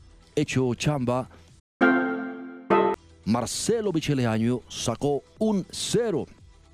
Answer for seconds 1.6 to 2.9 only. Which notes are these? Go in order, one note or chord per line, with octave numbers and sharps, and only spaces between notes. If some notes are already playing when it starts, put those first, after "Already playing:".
A3 C4 F4 F5 G5
G3 F4 A4 D#5 E5